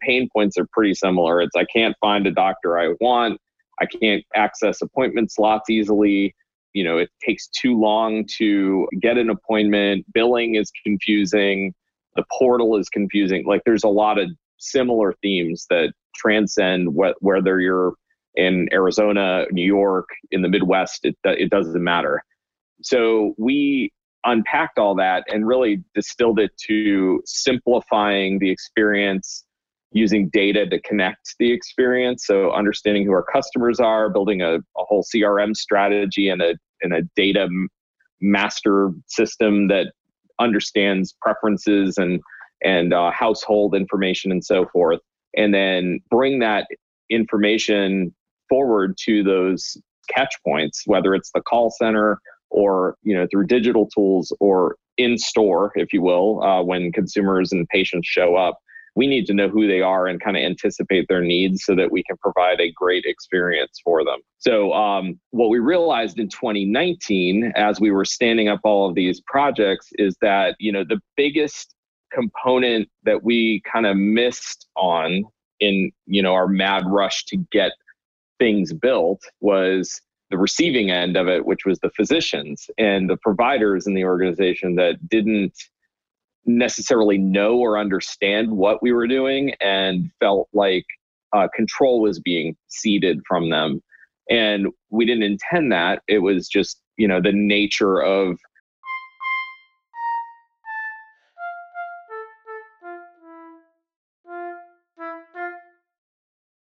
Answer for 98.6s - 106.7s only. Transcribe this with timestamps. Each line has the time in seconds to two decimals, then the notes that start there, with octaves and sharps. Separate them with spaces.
98.86 C6
99.22 C6
99.95 A#5
100.66 A5
101.39 F5
101.74 F5
102.10 A4
102.47 A4
102.83 F4
103.19 E4
104.27 F4
105.00 E4
105.35 F4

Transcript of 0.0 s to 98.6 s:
pain points are pretty similar. It's I can't find a doctor I want. I can't access appointment slots easily. You know, it takes too long to get an appointment. Billing is confusing. The portal is confusing. Like there's a lot of similar themes that transcend wh- whether you're in Arizona, New York, in the Midwest, it, it doesn't matter. So we unpacked all that and really distilled it to simplifying the experience using data to connect the experience. So understanding who our customers are, building a, a whole CRM strategy and a and a data master system that understands preferences and and uh, household information and so forth, and then bring that information forward to those catch points, whether it's the call center or you know through digital tools or in store, if you will, uh, when consumers and patients show up we need to know who they are and kind of anticipate their needs so that we can provide a great experience for them. So, um, what we realized in 2019 as we were standing up all of these projects is that, you know, the biggest component that we kind of missed on in, you know, our mad rush to get things built was the receiving end of it, which was the physicians and the providers in the organization that didn't necessarily know or understand what we were doing and felt like uh, control was being ceded from them. And we didn't intend that. It was just, you know, the nature of